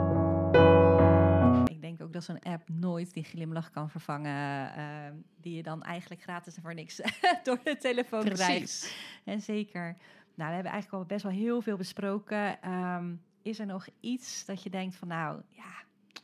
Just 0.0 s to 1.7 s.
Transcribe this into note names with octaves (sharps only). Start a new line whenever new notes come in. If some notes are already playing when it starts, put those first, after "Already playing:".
Already playing: F#2 E3 C#5
F#2 E3
F#2 E3 B4
F#2 E3
B2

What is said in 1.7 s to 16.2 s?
ik denk ook dat zo'n app nooit die glimlach kan vervangen, die je dan eigenlijk gratis en voor niks door de telefoon precies. krijgt. En zeker. Nou, we hebben eigenlijk al best wel heel veel besproken. Um, is er nog iets dat je denkt van, nou, ja,